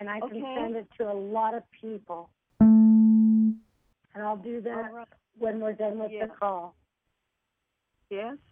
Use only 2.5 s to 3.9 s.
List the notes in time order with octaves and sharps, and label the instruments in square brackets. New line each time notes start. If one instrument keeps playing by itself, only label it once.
[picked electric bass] A3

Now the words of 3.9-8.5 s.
And I'll do that All right. when we're done with Yeah. the call. Yes.